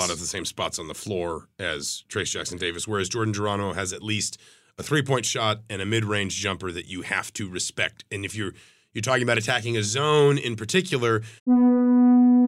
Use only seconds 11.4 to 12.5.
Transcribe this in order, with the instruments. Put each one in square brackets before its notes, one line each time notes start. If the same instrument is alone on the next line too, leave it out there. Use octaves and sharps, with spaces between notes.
[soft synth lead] B3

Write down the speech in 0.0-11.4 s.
a lot of the same spots on the floor as Trayce Jackson Davis. Whereas Jordan Geronimo has at least a three point shot and a mid range jumper that you have to respect. And if you're you're talking about attacking a zone in particular,